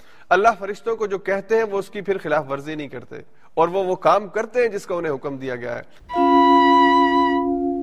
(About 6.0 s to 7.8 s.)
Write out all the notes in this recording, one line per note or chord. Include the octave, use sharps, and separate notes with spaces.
C#4 F4 F5 B5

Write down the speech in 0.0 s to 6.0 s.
اللہ فرشتوں کو جو کہتے ہیں وہ اس کی پھر خلاف ورزی نہیں کرتے۔ اور وہ وہ کام کرتے ہیں جس کا انہیں حکم دیا گیا ہے۔